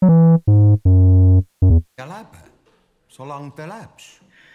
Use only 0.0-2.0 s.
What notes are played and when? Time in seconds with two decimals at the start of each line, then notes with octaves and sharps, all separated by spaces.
0.02 F#3
0.09 E3
0.47 G#2
0.85 F#2
1.62 F#2
1.70 E2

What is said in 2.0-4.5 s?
ja leben. Solange du lebst.